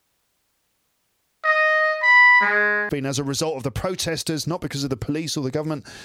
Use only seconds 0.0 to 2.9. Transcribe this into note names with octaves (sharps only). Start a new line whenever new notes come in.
D#5
B5
G#3